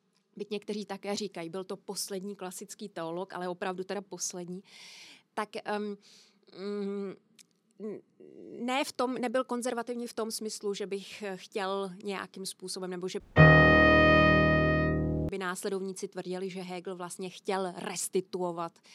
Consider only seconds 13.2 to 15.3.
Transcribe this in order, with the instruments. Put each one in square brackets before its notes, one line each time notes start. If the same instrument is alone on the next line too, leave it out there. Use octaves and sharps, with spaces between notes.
[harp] D#1 D#7 [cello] G3 D#5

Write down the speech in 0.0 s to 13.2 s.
byť někteří také říkají, byl to poslední klasický teolog, ale opravdu teda poslední, tak um, ne v tom, nebyl konzervativní v tom smyslu, že bych chtěl nějakým způsobem, nebo že